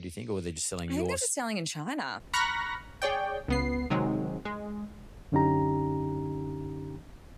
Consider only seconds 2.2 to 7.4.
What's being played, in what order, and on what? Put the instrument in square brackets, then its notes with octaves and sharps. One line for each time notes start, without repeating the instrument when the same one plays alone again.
[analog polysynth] A#5 B5 C#6 F6 F#6 A#6
G#4 C#5 D5 G5
C#2 B3 C7
C3 D#3 F#3 G#3
G#3
[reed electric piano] F#2 D3 C#4 D#4 G4 A#5